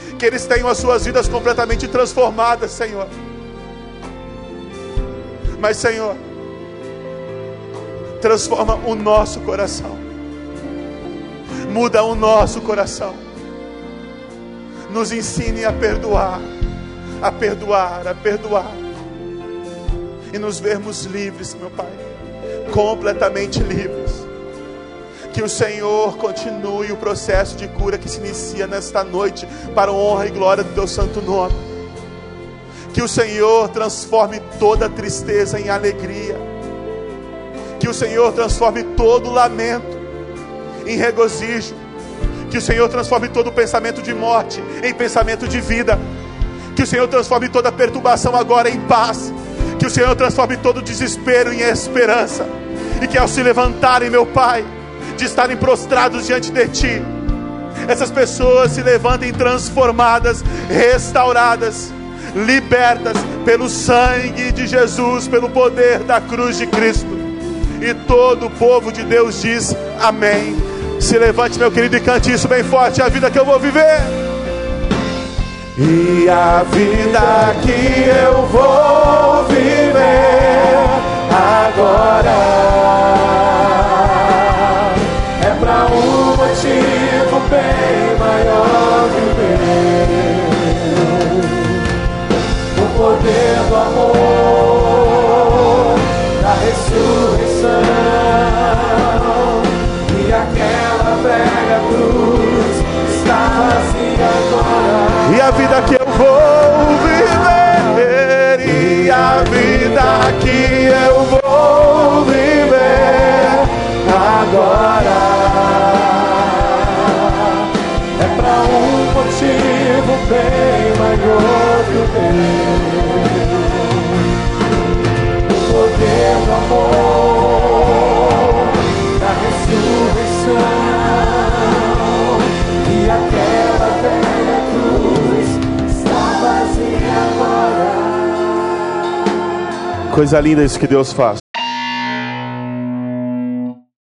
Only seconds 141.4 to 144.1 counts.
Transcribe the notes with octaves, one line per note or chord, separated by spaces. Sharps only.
B2 A#5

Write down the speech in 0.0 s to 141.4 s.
Que eles tenham as suas vidas completamente transformadas, Senhor. Mas, Senhor, transforma o nosso coração. Muda o nosso coração nos ensine a perdoar, a perdoar, a perdoar. E nos vermos livres, meu Pai, completamente livres. Que o Senhor continue o processo de cura que se inicia nesta noite, para a honra e glória do Teu santo nome. Que o Senhor transforme toda tristeza em alegria. Que o Senhor transforme todo lamento em regozijo que o Senhor transforme todo pensamento de morte em pensamento de vida. Que o Senhor transforme toda perturbação agora em paz. Que o Senhor transforme todo desespero em esperança. E que ao se levantarem, meu Pai, de estarem prostrados diante de Ti, essas pessoas se levantem transformadas, restauradas, libertas pelo sangue de Jesus, pelo poder da cruz de Cristo. E todo o povo de Deus diz: Amém. Se levante, meu querido, e cante isso bem forte. É a vida que eu vou viver. E a vida que eu vou viver agora E a vida que eu vou Coisa linda isso que Deus faz.